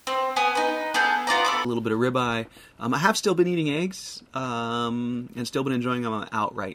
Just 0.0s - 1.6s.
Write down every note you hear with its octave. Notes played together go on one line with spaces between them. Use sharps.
C4
B3 G#5 D#6
D#4 B4
B3 G#4 A4 G6
B3 F4 D5 A#5
A4 B5 D6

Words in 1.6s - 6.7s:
little bit of ribeye. Um, I have still been eating eggs um, and still been enjoying them. Out right